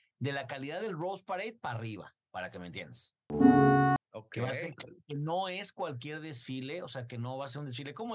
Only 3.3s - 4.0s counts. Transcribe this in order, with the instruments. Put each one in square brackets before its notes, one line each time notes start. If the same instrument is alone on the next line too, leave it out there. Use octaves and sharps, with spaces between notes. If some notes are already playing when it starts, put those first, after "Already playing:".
Already playing: [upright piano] D2
[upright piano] C#3 [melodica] F#4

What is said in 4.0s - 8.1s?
Ok. Que, va a ser- que no es cualquier desfile, o sea, que no va a ser un desfile como